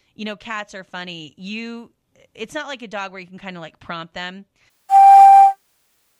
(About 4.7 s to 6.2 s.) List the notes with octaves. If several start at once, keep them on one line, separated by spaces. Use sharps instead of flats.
G5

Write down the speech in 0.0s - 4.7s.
you know cats are funny. You it's not like a dog where you can kind of like prompt them.